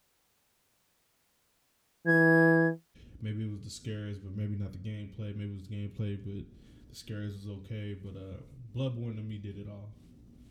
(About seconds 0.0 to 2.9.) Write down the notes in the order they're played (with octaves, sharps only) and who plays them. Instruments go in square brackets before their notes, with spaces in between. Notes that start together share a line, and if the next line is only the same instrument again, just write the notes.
[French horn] E3 [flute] G#6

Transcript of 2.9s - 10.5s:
Maybe it was the scares, but maybe not the gameplay. Maybe it was the gameplay, but the scares was okay. But uh, Bloodborne to me did it all.